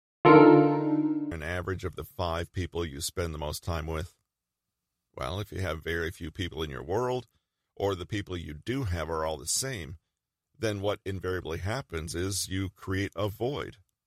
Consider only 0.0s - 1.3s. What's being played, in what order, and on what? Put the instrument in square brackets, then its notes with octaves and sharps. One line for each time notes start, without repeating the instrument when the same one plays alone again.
[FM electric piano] D3 D4 D#4 [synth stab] F4 A4 A#4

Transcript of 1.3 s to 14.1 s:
an average of the five people you spend the most time with? Well, if you have very few people in your world, or the people you do have are all the same, then what invariably happens is you create a void.